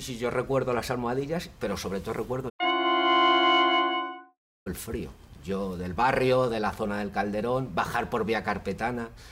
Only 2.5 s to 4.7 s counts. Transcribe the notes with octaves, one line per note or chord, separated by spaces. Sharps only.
C#4 E4 F4 F#5 C6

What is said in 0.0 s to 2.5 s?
sí, yo recuerdo las almohadillas, pero sobre todo recuerdo